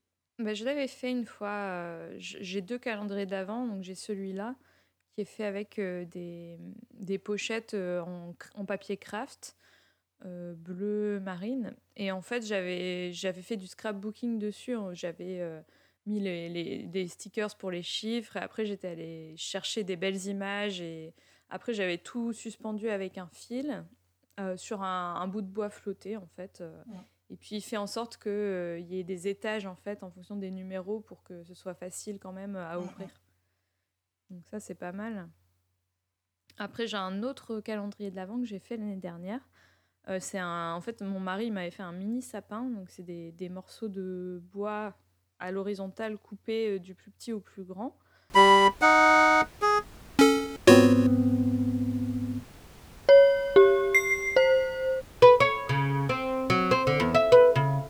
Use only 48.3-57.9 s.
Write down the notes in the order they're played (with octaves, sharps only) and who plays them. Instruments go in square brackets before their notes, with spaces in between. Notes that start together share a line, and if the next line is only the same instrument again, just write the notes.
[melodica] G3 B5
D#4 F#5
G#4
[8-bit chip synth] C#4 A4
[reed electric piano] G#2 B3 C4 [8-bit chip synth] F4 F#4 C#5
[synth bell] C#5
G4
C7
C5
[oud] B4
C#5
C#3
C4
F#3
C4
D3
E2
E5
B4
C#3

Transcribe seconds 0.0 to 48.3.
Bah, je l'avais fait une fois. j'ai deux calendriers d'avant, donc j'ai celui-là qui est fait avec des, des pochettes en, en papier craft. Bleu marine. Et en fait, j'avais fait du scrapbooking dessus. J'avais mis les, les, des stickers pour les chiffres. Et après, j'étais allée chercher des belles images. Et après, j'avais tout suspendu avec un fil euh, sur un, bout de bois flotté, en fait. Euh. Et puis, il fait en sorte qu'il euh, y ait des étages, en fait, en fonction des numéros pour que ce soit facile quand même à ouvrir. Donc ça, c'est pas mal. Après, j'ai un autre calendrier de l'Avent que j'ai fait l'année dernière. C'est un, en fait, mon mari m'avait fait un mini sapin, donc c'est des, des, morceaux de bois à l'horizontale coupé euh, du plus petit au plus grand.